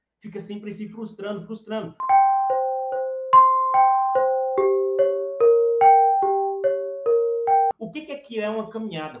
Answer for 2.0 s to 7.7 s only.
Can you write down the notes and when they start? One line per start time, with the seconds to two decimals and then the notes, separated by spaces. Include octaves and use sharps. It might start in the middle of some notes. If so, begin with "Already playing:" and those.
Already playing: C6
2.09 G5
2.50 C5
2.92 C5
3.33 C6
3.74 G5
4.15 C5
4.58 G4
4.99 C#5
5.40 A#4
5.81 G5
6.22 G4
6.64 C#5
7.06 A#4
7.47 G5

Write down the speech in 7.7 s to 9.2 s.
O que, que é que é uma caminhada?